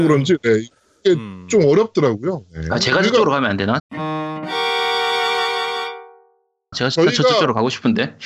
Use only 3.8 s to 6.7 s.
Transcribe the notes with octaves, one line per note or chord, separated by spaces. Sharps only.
D#3
G4 A#4 F#5 C#6 D6